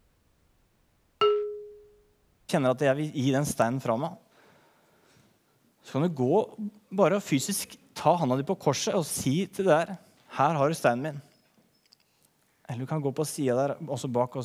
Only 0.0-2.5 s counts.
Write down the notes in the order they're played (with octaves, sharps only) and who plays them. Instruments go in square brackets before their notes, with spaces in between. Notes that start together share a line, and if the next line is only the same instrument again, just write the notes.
[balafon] G#4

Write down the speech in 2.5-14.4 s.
kjenner at jeg vil gi den steinen fra meg, så kan du gå bare fysisk ta handa di på korset og si til det der Her har du steinen min. Eller du kan gå på sida der også bak og